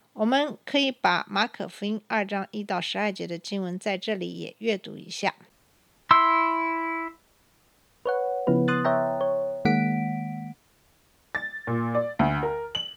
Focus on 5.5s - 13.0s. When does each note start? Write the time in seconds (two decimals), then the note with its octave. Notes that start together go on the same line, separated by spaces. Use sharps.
6.11 E4 C6 E6
8.06 B4 C#5 F#5
8.47 C#3 F3 B3 E4 B4
8.68 C6 D#6 F#6 A6
8.85 C#5 E5 G5 A#5
9.21 C#5
9.65 D#3 G#3 A#3 F#5 B6 D7
11.35 A6
11.67 A#2
11.95 D5
12.19 D2
12.43 A#4
12.75 F#7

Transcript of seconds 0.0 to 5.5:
我们可以把马可福音二章一到十二节的经文在这里也阅读一下。